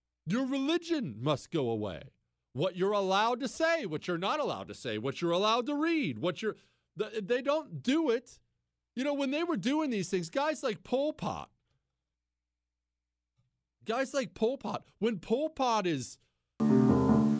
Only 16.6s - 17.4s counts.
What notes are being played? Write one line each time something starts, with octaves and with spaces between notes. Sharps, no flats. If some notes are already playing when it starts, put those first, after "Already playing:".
Already playing: D2
C3
E1
D2